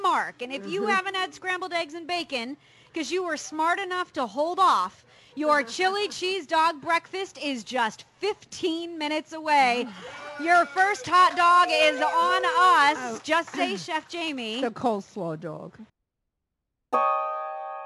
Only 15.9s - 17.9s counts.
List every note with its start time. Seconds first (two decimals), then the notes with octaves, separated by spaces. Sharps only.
16.93 C#5 D#5 G5 A5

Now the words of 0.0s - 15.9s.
mark. And if you haven't had scrambled eggs and bacon, because you were smart enough to hold off, your chili cheese dog breakfast is just 15 minutes away. Your first hot dog is on us. Just say Chef Jamie. the coleslaw dog.